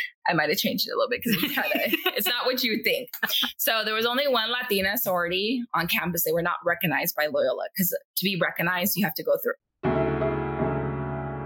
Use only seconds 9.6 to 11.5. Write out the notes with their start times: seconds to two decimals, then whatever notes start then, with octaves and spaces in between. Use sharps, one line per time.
9.83 D2 C#3 F#3 A3 F#4
9.95 E4
10.07 F#4
10.21 E4 G#4
10.58 D2 C#3 F#3 A3